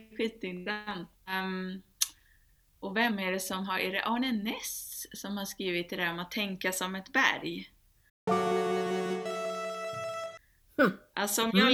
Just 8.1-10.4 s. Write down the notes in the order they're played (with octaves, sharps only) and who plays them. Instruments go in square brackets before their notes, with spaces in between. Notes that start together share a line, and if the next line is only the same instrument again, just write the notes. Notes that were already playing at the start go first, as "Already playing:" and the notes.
[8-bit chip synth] F#3 F#4 [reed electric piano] A4 F5 D6
[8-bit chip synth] E5